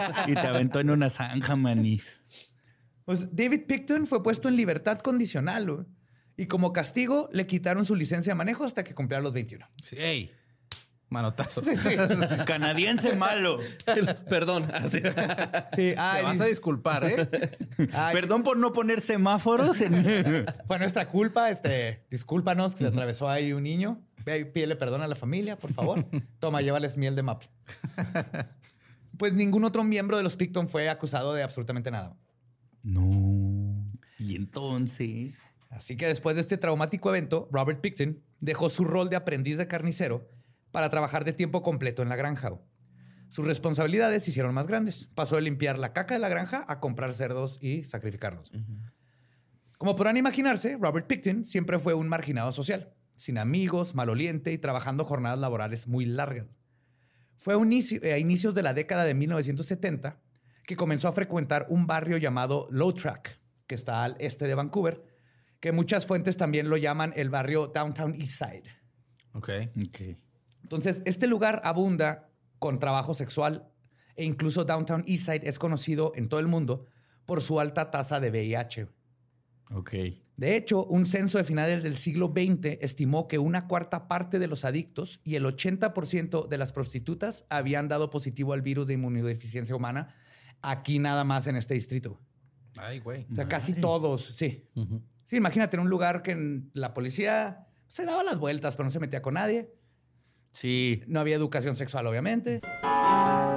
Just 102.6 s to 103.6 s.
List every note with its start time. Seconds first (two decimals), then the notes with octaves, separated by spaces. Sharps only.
102.63 F5
102.83 B3 C#4 D4 A4
103.03 C#3 G3 B3 E4
103.26 C#3